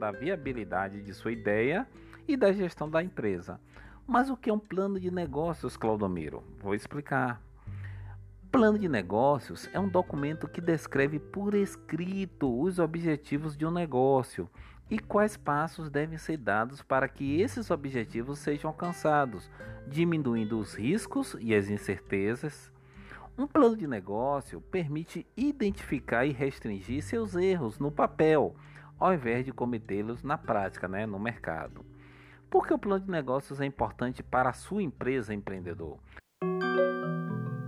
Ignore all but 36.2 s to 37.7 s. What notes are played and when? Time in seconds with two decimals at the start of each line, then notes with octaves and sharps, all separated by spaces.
36.42 F3 F#4
36.61 B3 D6 G6
36.75 F#4 C5 C#5
37.03 E3
37.28 B2 G#3
37.46 C#3